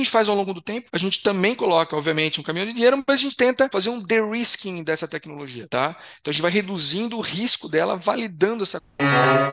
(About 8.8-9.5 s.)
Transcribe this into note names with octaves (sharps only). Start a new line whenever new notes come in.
C#3
B2
C3
C#3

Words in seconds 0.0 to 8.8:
gente faz ao longo do tempo? A gente também coloca, obviamente, um caminhão de dinheiro, mas a gente tenta fazer um de-risking dessa tecnologia, tá? Então a gente vai reduzindo o risco dela, validando essa,